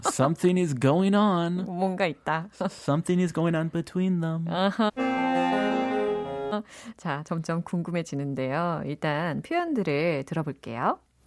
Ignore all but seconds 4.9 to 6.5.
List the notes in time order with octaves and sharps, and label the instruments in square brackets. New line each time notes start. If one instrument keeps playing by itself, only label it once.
[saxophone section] A#2 C4
F3
F3
G#3
A#2
G#3
E2 G#4
C#3